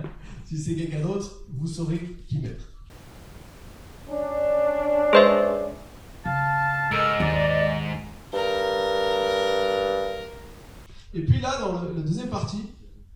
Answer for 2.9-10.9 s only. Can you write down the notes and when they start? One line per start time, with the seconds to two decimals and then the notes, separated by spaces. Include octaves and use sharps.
4.09 C#4 D4
5.13 G#3 G#4 B4 C5 E5
6.25 C#3 F5 A5
6.91 G#2 A4 A#4 D#5 E6
7.20 D#2 D5
8.33 G2 A#4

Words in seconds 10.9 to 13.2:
Et puis là, dans la deuxième partie,